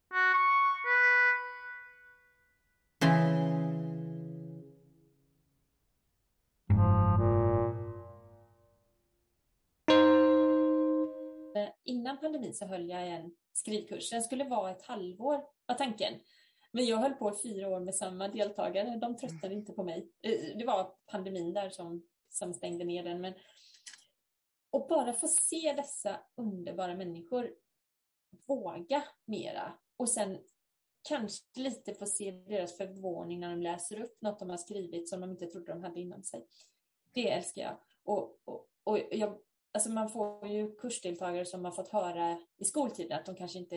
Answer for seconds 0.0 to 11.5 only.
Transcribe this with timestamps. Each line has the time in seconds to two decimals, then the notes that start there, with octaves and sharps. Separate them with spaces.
0.14 F#4
0.33 C#6
0.86 B4
3.01 C#3 E3 C6
6.70 F#1 G#2 F3
7.17 A#2
9.88 D#4 C5